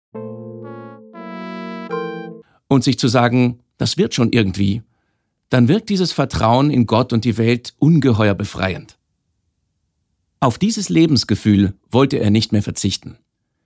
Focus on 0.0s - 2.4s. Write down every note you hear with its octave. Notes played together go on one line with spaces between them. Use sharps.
A#2 A3 A4 C5
C#4
F#3 A#3 E4
E3 F3 A3 E4 A4 A#4 G5 C6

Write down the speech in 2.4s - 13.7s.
und sich zu sagen, das wird schon irgendwie, dann wirkt dieses Vertrauen in Gott und die Welt ungeheuer befreiend. Auf dieses Lebensgefühl wollte er nicht mehr verzichten.